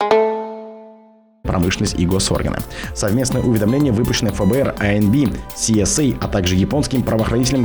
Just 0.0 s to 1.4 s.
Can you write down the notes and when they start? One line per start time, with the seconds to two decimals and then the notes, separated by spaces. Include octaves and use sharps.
0.01 G#3
0.11 A3